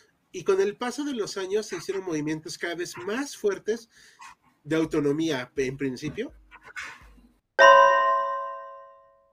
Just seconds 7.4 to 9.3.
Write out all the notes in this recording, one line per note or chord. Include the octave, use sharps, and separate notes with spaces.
C#5 E5 B5 C6